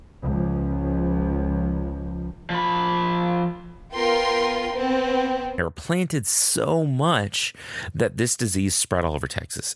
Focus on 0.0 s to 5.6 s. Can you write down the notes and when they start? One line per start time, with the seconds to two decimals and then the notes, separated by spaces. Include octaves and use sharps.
0.21 C#2 F3
2.50 F3 B5
3.94 B3 F4 A#4 G5 C6
4.72 B3 C4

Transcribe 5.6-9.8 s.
are planted so much that this disease spread all over Texas.